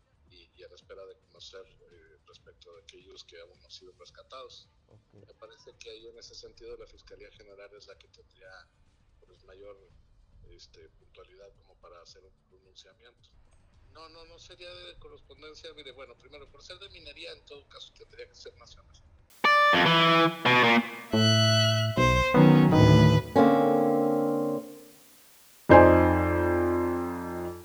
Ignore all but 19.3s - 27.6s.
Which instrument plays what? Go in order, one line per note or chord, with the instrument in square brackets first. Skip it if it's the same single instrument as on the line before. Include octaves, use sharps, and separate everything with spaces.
[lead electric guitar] D5
F2
E3
B2
A#2
[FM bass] A2 [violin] E5 F#6
[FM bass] B1 [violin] C5
[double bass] D#3 F#3 [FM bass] B3 [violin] C#4
[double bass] D2 A2 [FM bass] D#3 [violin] B4
[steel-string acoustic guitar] D3 A#3 C4 C#4
[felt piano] F2 D#4 C5 D5 G#5